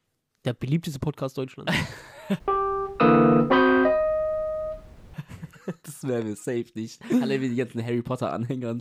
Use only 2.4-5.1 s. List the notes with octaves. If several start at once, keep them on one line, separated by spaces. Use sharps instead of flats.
G4
D3 E3 A#3 B4 D#6 E6
C4 F#4 C5 B5 D#6 G6
D#5